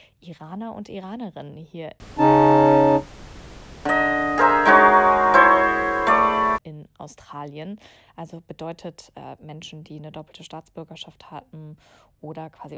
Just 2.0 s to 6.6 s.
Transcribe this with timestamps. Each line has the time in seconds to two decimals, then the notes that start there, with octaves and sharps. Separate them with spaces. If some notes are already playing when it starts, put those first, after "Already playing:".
2.18 C#3 C#4 D#4 A5
3.85 D3 D#5
4.38 G#4 A#4 C5 E5
4.65 G#3 D#4 F#4 C#5
5.34 E4 C5 C#5
6.07 A3 D5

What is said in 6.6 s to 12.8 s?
in Australien. Also bedeutet äh, Menschen, die eine doppelte Staatsbürgerschaft hatten oder quasi